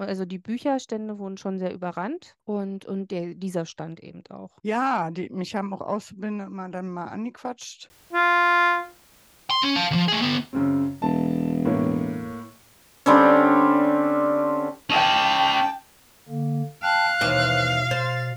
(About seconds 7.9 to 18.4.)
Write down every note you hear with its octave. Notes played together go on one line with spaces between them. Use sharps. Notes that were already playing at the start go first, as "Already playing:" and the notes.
F4
C6
C#4
F5 A5
D2 F3
A3 G#4
D3 B3
F#2 C#3 C4
E1 A5
A2 A#3 C#5
D3 G3 C4 C#4
C#4 D#5 G5 A5
D3 A#3
F5 G5 A5 F#6
D#2 B2 E3 C4
C5 A6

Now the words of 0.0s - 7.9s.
Also die Bücherstände wurden schon sehr überrannt und, und der, dieser Stand eben auch. Ja, die, mich haben auch Auszubildende immer dann mal angequatscht.